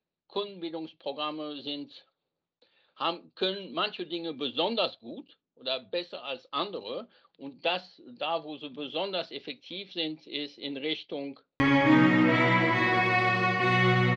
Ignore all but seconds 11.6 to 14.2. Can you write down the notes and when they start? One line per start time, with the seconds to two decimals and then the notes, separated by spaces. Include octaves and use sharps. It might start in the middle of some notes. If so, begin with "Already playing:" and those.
Already playing: C#3 C#4
11.85 B2 F#3 D#4
12.29 E4
12.72 A#2 F#3 F#4
13.58 B2 F#3 F#4